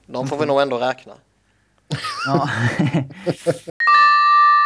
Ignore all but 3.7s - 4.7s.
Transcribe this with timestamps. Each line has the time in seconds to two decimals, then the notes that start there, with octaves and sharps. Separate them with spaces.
3.80 A#6
3.87 D6
3.94 A6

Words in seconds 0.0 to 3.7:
De får vi nog ändå räkna. ja.